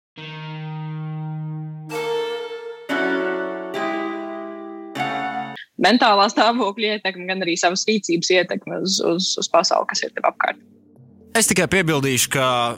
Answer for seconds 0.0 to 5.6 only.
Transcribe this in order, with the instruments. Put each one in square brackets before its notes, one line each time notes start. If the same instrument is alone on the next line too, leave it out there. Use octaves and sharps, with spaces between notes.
[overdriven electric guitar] D#3
[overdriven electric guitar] A4 A5 [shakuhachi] A#4
[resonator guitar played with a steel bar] F#3 C#4 D4 E4 F#4 A4
G#3 E4 G4
C#3 A3 F5 F#5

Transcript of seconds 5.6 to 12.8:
mentālā stāvokļa ietekmi, gan arī savas rīcības ietekmi uz, uz, uz pasauli, kas ir tev apkārt. Es tikai piebildīšu, ka